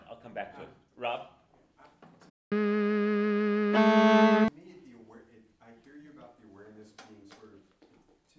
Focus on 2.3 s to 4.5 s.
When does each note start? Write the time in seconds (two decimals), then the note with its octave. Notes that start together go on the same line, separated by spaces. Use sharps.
2.52 G#3
3.74 A3